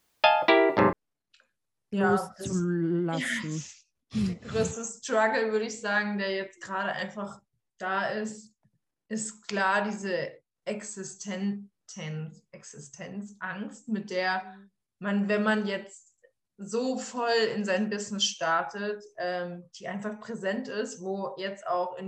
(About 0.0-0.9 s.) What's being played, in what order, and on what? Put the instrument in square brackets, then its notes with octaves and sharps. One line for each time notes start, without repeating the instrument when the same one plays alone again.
[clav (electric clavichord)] D#5 F5 G#5 A5
E4 G4 A#4
B1 G#2 C3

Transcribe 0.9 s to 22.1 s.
ja, loszulassen? Der größte Struggle, würde ich sagen, der jetzt gerade einfach da ist, ist klar diese Existenz, Existenzangst, mit der man, wenn man jetzt so voll in sein Business startet, ähm, die einfach präsent ist, wo jetzt auch in